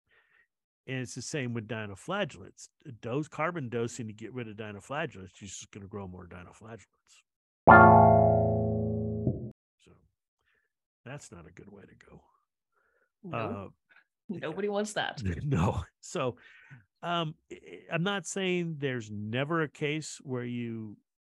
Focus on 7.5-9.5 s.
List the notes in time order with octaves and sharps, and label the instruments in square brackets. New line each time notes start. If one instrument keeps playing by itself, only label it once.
[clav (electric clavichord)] E2 A2 F4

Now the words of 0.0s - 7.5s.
and it's the same with dinoflagellates dose carbon dosing to get rid of dinoflagellates you're just going to grow more dinoflagellates